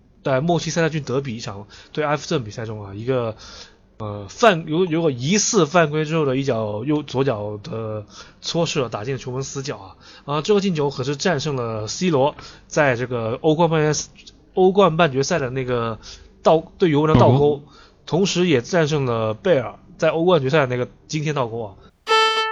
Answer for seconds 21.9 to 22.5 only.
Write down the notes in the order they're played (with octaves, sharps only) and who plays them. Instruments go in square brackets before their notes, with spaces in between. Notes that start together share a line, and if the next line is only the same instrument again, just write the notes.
[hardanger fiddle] A4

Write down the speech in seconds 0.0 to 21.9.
在莫西塞德郡德比一场对埃弗顿比赛中啊，一个呃犯有有个疑似犯规之后的一脚右左脚的搓射打进球门死角啊。啊，这个进球可是战胜了 C 罗 在这个欧冠半决欧冠半决赛的那个倒对尤文的倒钩，同时也战胜了贝尔在欧冠决赛的那个惊天倒钩啊，